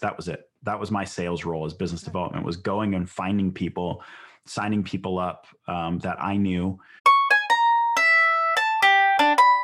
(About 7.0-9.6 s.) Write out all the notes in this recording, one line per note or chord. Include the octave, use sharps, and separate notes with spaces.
C#6
G#5
A#5
E5
A5
G4
D4
B5